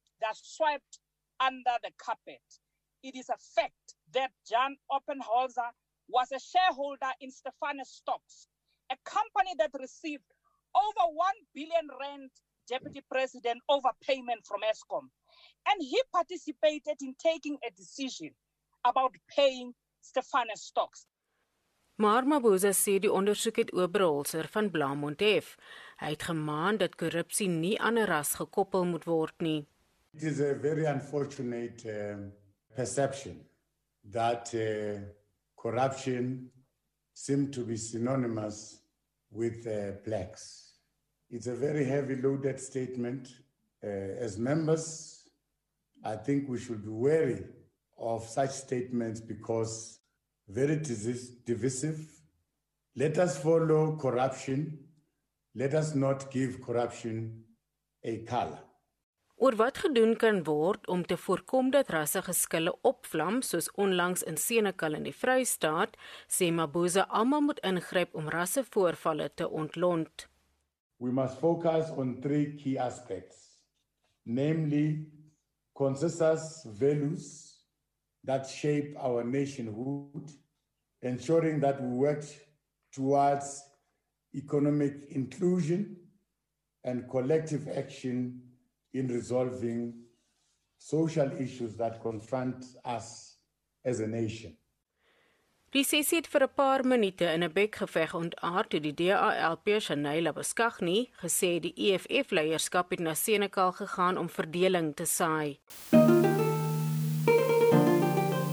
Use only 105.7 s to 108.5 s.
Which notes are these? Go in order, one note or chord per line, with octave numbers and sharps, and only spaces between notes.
D#3 A#3 D#4 D#5
F4
G4
A4
A#4
C5
A#4
A#4
D3 F3 A#3 D4 C5
F4
G4
G4
C5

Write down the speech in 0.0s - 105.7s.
they're swept under the carpet. It is a fact that Jan Oppenholzer was a shareholder in Stefano Stocks, a company that received over 1 billion rand deputy president overpayment from Eskom. And he participated in taking a decision about paying Stefano Stocks. Maar Mabuza sê die ondersoek het Oberholzer van Blamont hef. Hy het gemaan dat korrupsie nie aan 'n ras gekoppel moet word nie. It is a very unfortunate uh, perception that uh, corruption seem to be synonymous with uh, blacks. It's a very heavy loaded statement. Uh, as members, I think we should be wary of such statements because very divisive. Let us follow corruption. Let us not give corruption a color. oor wat gedoen kan word om te voorkom dat rassegeskille opvlam soos onlangs in Senekal in die Vrystaat, sê Mabuza almal moet ingryp om rassevoorvalle te ontlont. We must focus on three key aspects, namely consensus values that shape our nationhood, ensuring that we work towards economic inclusion and collective action in resolving social issues that confront us as a nation. Die sessie het vir 'n paar minute in 'n bekgeveg ontaard toe die DALP Shanayla Beskagni gesê die EFF leierskap het na Senekal gegaan om verdeling te saai.